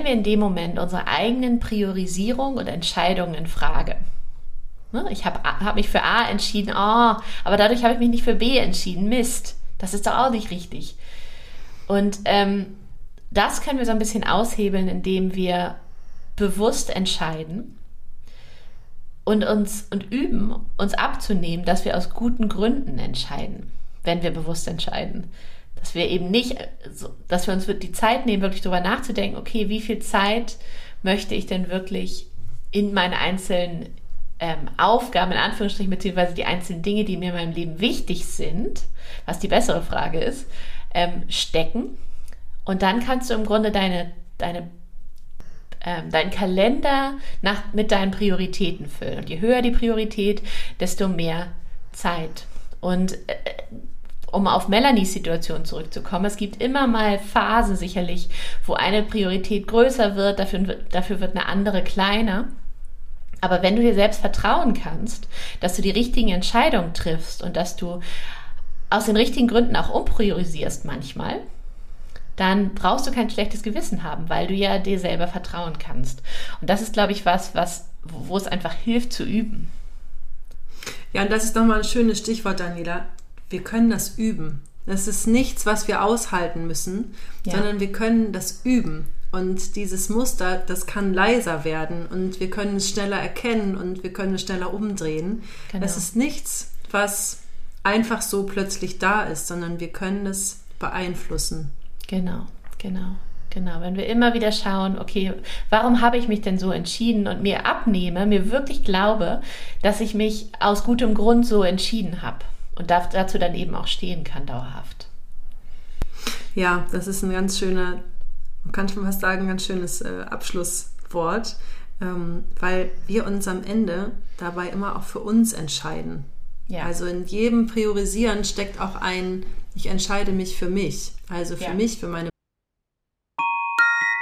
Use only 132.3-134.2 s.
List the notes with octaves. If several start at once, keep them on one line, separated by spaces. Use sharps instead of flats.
A#5 C#6 D#7
F6 A#6
B6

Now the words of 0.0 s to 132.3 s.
wir in dem Moment unsere eigenen Priorisierung und Entscheidungen in Frage. Ne, ich habe hab mich für A entschieden, oh, aber dadurch habe ich mich nicht für B entschieden. Mist, das ist doch auch nicht richtig. Und ähm, das können wir so ein bisschen aushebeln, indem wir bewusst entscheiden und uns und üben, uns abzunehmen, dass wir aus guten Gründen entscheiden wenn wir bewusst entscheiden. Dass wir eben nicht, dass wir uns die Zeit nehmen, wirklich darüber nachzudenken, okay, wie viel Zeit möchte ich denn wirklich in meine einzelnen ähm, Aufgaben, in Anführungsstrichen, beziehungsweise die einzelnen Dinge, die mir in meinem Leben wichtig sind, was die bessere Frage ist, ähm, stecken. Und dann kannst du im Grunde deine, deine ähm, deinen Kalender nach, mit deinen Prioritäten füllen. Und je höher die Priorität, desto mehr Zeit. Und äh, um auf Melanies Situation zurückzukommen, es gibt immer mal Phasen sicherlich, wo eine Priorität größer wird, dafür, dafür wird eine andere kleiner. Aber wenn du dir selbst vertrauen kannst, dass du die richtigen Entscheidungen triffst und dass du aus den richtigen Gründen auch umpriorisierst manchmal, dann brauchst du kein schlechtes Gewissen haben, weil du ja dir selber vertrauen kannst. Und das ist, glaube ich, was, was, wo es einfach hilft zu üben. Ja, und das ist nochmal ein schönes Stichwort, Daniela wir können das üben. Das ist nichts, was wir aushalten müssen, ja. sondern wir können das üben. Und dieses Muster, das kann leiser werden und wir können es schneller erkennen und wir können es schneller umdrehen. Genau. Es ist nichts, was einfach so plötzlich da ist, sondern wir können es beeinflussen. Genau, genau. Genau, wenn wir immer wieder schauen, okay, warum habe ich mich denn so entschieden und mir abnehme, mir wirklich glaube, dass ich mich aus gutem Grund so entschieden habe und dazu dann eben auch stehen kann dauerhaft. Ja, das ist ein ganz schöner, man kann schon fast sagen, ein ganz schönes äh, Abschlusswort, ähm, weil wir uns am Ende dabei immer auch für uns entscheiden. Ja. Also in jedem Priorisieren steckt auch ein, ich entscheide mich für mich. Also für ja. mich, für meine